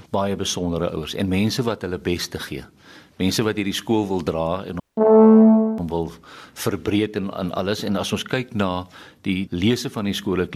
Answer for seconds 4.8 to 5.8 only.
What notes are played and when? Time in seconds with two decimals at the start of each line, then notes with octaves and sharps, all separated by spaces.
4.98 A3